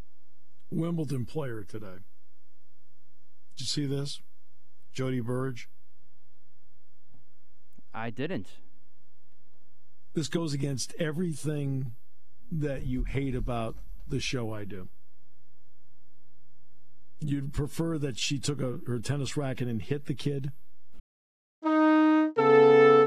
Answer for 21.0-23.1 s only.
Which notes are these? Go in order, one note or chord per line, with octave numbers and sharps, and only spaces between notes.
D#4
C#3 B3 A4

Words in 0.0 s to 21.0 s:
wimbledon player today did you see this Jodie Burrage I didn't. This goes against everything that you hate about the show I do. You'd prefer that she took a, her tennis racket and hit the kid.